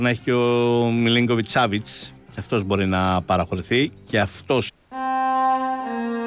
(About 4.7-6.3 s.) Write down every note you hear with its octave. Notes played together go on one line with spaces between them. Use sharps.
C4
A#3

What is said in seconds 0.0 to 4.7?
να έχει και ο Μιλίνκοβιτ Σάβιτ. Και αυτός μπορεί να παραχωρηθεί. Και αυτός